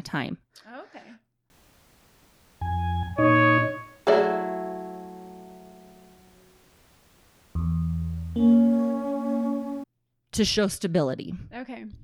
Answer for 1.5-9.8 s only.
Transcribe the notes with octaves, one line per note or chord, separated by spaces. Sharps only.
F2 G#5
A#2 D#4 C#5 D#5
F#3 A3 E4 G#4 D5 E5
E2
A#3 C#4